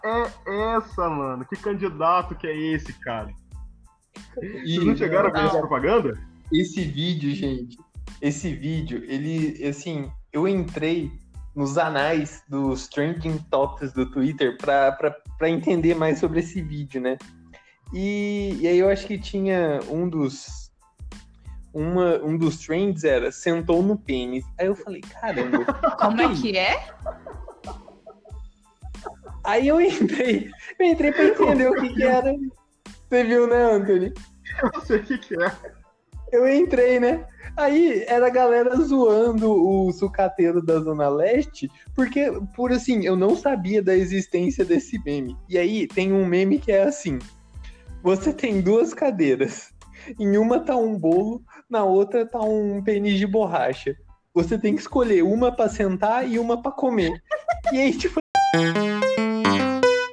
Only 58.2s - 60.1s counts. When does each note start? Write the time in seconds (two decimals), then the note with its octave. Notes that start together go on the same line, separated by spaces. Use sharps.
58.35 G5
58.53 E3
58.75 G#3
59.02 C5
59.17 A3
59.45 G2
59.59 C4
59.83 B4